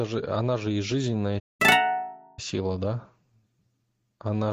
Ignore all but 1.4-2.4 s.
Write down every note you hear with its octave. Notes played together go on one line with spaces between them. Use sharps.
E5 F#5 A5 A#5